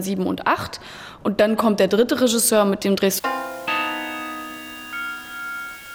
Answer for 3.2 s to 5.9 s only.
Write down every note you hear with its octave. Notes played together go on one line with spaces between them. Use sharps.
E3 C4 F4
B3 D#4 A5 G#6 F7
F6 C#7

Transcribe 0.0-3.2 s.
7 und 8 und dann kommt der dritte Regisseur, mit dem drehst